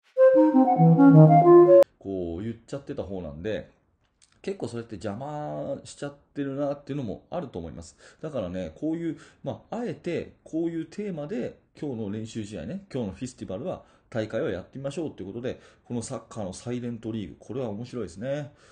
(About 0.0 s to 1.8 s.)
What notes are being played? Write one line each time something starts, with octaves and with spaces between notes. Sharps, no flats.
C5
D#4
C4
F#5
E3
C#4
D#3
F5
F4
C#5